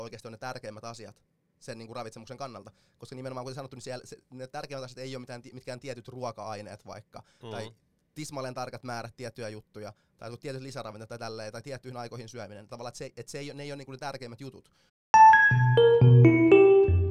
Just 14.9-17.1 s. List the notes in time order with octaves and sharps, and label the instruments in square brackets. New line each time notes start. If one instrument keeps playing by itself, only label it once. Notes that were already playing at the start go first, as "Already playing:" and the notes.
[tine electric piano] A5
G#6
B2
A#4
B2
E4
G4
F2